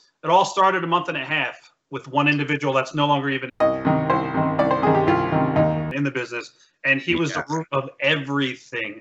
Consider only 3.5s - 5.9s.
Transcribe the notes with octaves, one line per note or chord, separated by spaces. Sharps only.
C2 D#5
C3 D#3
C2 C5
C3 D#3
C2 D5
C5
C3 D#3 G#4
G4
C2 F4
C3 D#3
D#2 D#4